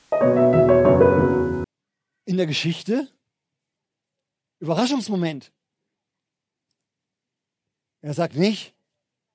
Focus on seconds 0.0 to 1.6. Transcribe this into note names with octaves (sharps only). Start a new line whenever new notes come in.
D#5
B2 F#3 B3 C#5
E5
E2 B2 F#3 E5
C#5
F#2 C#3 F#3 B3 C#5
B4
E2 C#3 F#3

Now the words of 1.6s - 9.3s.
in der Geschichte? Überraschungsmoment. Er sagt nicht,